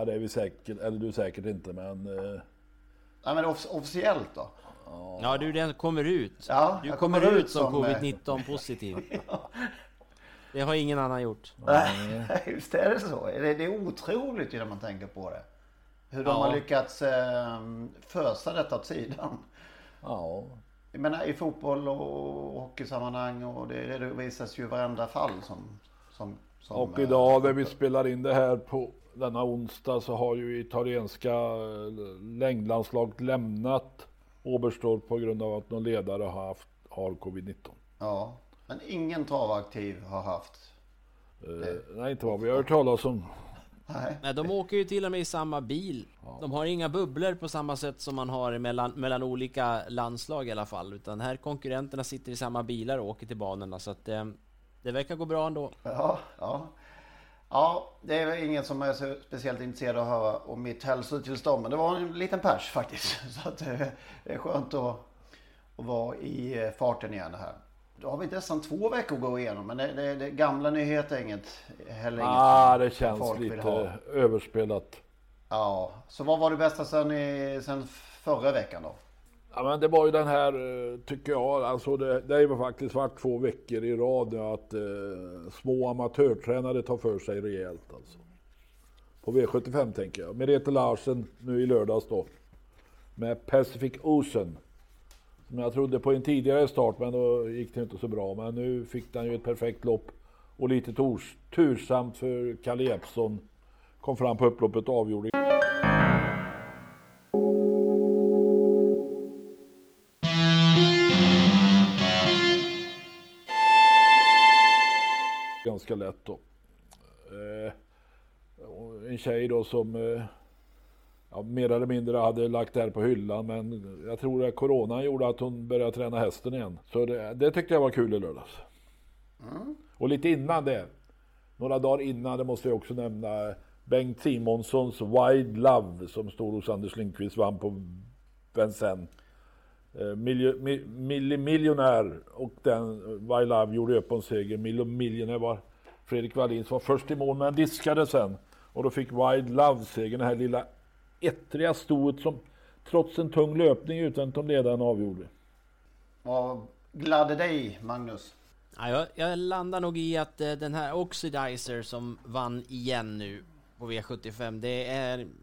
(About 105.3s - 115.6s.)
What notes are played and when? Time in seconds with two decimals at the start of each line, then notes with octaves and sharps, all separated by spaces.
105.34 C#4
105.50 D5
105.62 G6
105.83 G#1
106.00 B1
107.34 G#3 C#4 F#4 G#4
110.23 E3
110.76 F4
111.10 F#2 C4
111.47 G2
111.98 C#4 F#4
112.26 F4
113.53 A5 C6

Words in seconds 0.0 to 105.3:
det är vi säkert, eller du säkert inte men... Eh, Nej men off- officiellt då? Ja, du den kommer ut. Ja, du kommer, kommer ut som, som, eh, covid-19 positiv. Det har ingen annan gjort. Nej, just det, är det så? Det, det är otroligt ju när man tänker på det. Hur de Ja. har lyckats eh, fösa detta åt sidan. ja, Jag menar i fotboll och hockeysammanhang och det redovisas ju varenda fall som... som, som och eh, idag när vi spelar in det här på denna onsdag så har ju italienska eh, längdlandslaget lämnat Oberstdorf på grund av att någon ledare har haft har covid-19. Ja, men ingen travaktiv har haft. Eh, nej, inte vad vi har hört talas om. Nej. Nej, de åker ju till och med i samma bil. De har inga bubblor på samma sätt som man har mellan, mellan olika landslag i alla fall. Utan här konkurrenterna sitter i samma bilar och åker till banorna. Så att eh, det verkar gå bra ändå. Ja, ja. Ja, det är ingen som är så speciellt intresserad av att höra om mitt hälsotillstånd. Men det var en liten pers faktiskt. Så att eh, det är skönt att, att vara i eh, farten igen här. Då har vi nästan två veckor att gå igenom. Men det, det, det gamla nyheter är inget, heller inget Ah, som det känns lite överspelat. Ja, så vad var det bästa sen, i, sen förra veckan då? Ja, men det var ju den här, eh, tycker jag, alltså det, det har ju faktiskt varit två veckor i rad nu att eh, små amatörtränare tar för sig rejält alltså. På V75 tänker jag. Merete Larsen nu i lördags då. Med Pacific Ocean. Som jag trodde på en tidigare start men då gick det inte så bra. Men nu fick den ju ett perfekt lopp. Och lite tors, tursamt för Kalle Jeppsson. Kom fram på upploppet och avgjorde